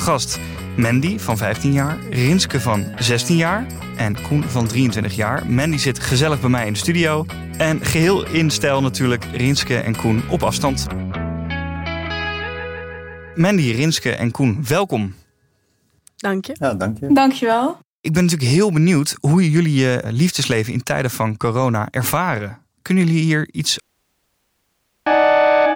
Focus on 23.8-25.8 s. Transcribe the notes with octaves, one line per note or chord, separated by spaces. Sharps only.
D#4 D5 F#5 G#5 A5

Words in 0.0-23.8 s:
gast Mandy van 15 jaar, Rinske van 16 jaar en Koen van 23 jaar. Mandy zit gezellig bij mij in de studio. En geheel in stijl natuurlijk Rinske en Koen op afstand. Mandy, Rinske en Koen, welkom. Dank je. Ja, dank je. Dankjewel. Ik ben natuurlijk heel benieuwd hoe jullie je liefdesleven in tijden van corona ervaren. Kunnen jullie hier iets